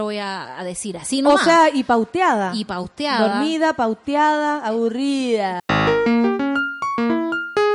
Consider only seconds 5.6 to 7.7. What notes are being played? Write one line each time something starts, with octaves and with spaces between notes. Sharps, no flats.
G#1
A#4
A#3
G4
C#4
F6
C#6
A#3
E4
F6
G#4